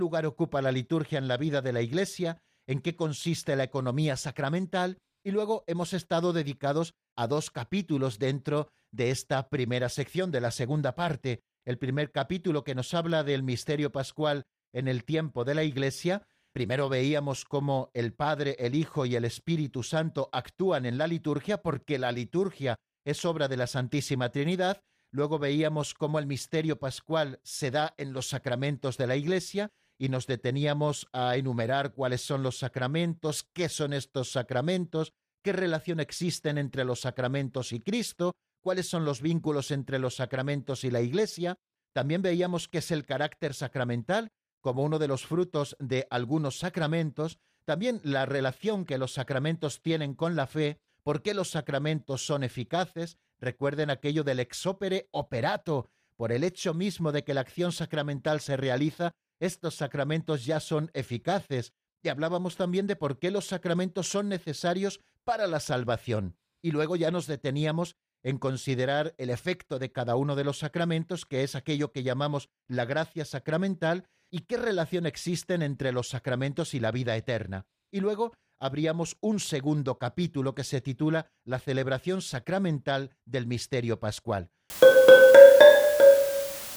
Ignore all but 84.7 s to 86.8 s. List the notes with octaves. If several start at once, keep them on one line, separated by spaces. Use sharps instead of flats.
C5
C5
C#5
D5
C#5